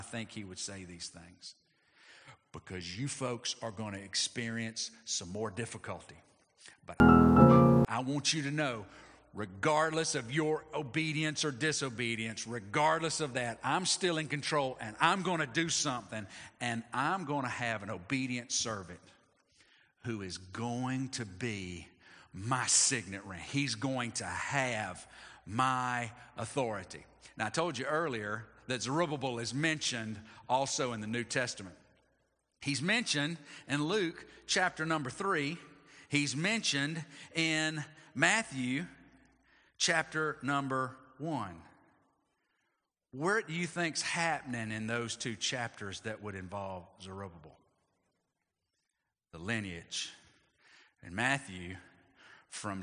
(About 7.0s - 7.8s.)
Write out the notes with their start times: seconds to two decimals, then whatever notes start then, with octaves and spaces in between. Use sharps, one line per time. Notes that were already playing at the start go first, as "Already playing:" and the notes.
Already playing: E2 B2 G#3 F6
7.09 E6
7.36 C#3 F3 A#3 E6
7.51 D6